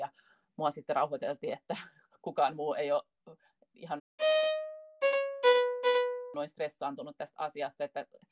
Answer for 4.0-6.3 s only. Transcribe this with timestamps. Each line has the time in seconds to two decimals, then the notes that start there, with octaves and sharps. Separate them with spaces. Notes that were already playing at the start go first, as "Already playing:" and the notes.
4.20 D#5
5.02 C#5
5.43 B4
5.84 B4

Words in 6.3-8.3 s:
noin stressaantunut tästä asiasta, että